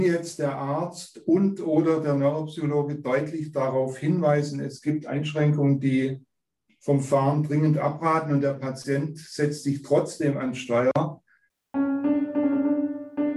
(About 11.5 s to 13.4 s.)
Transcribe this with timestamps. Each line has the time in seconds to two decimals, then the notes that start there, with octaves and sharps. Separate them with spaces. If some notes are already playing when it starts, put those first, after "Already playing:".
11.74 C#4
12.04 D4
12.35 D4
12.43 C#4
12.52 D4
12.65 D4
13.17 D4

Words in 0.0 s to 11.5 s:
jetzt der Arzt und oder der Neuropsychologe deutlich darauf hinweisen, es gibt Einschränkungen, die vom Fahren dringend abraten und der Patient setzt sich trotzdem an Steuer,